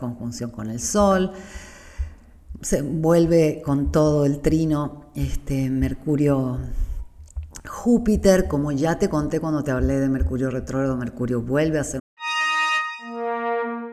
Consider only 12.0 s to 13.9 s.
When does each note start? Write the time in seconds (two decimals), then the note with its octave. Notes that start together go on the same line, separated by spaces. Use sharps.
12.19 A#5 D#6
13.01 A#3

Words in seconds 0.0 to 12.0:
conjunción con el Sol. Se vuelve con todo el trino este Mercurio Júpiter, como ya te conté cuando te hablé de Mercurio retrógrado, Mercurio vuelve a hacer